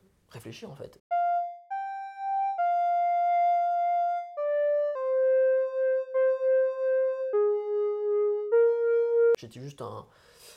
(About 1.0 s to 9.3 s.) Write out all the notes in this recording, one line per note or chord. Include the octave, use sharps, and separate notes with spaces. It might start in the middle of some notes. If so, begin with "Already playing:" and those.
F5
G5
F5
D5
C5
C5
G#4
A#4